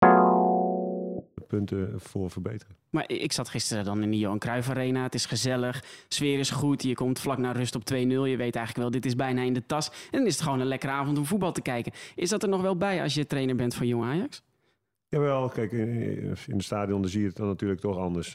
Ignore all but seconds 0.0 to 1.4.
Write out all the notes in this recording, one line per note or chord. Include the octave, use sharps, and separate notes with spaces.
F#3 A3 B3 F4 G#4